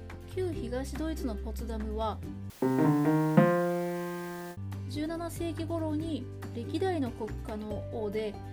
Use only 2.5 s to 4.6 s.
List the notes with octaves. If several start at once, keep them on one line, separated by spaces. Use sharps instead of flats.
C3
D#3
D3
D#3
F3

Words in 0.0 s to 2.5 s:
旧東ドイツのポツダムは